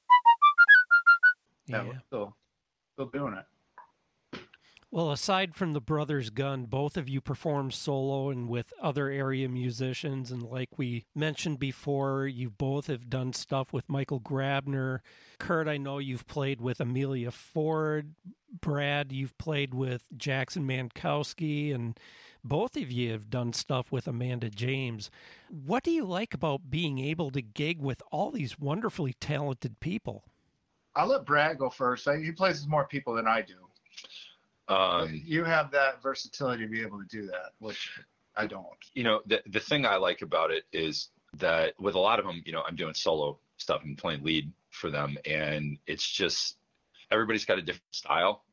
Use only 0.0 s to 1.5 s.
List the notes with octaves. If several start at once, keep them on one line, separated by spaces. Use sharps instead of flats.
B5
A#5
D6
F6
G#6
F#6
F6
F6
F#6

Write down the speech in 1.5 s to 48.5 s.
Yeah. we're still still doing it. Well, aside from the Brothers Gunn, both of you perform solo and with other area musicians. And like we mentioned before, you both have done stuff with Michael Grabner. Kurt, I know you've played with Amelia Ford. Brad, you've played with Jackson Mankowski. And both of you have done stuff with Amanda James. What do you like about being able to gig with all these wonderfully talented people? I'll let Brad go first. He plays with more people than I do. Um you have that versatility to be able to do that, which I don't. you know the the thing I like about it is that with a lot of them, you know, I'm doing solo stuff and playing lead for them, and it's just everybody's got a different style.